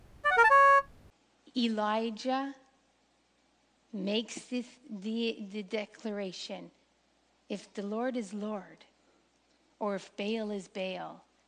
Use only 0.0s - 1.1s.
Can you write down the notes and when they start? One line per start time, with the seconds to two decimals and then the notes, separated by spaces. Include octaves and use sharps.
0.25 D5
0.31 F#5
0.37 A#4
0.44 A5
0.50 C#5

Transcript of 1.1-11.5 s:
Elijah makes this, the, the declaration if the Lord is Lord, or if Baal is Baal,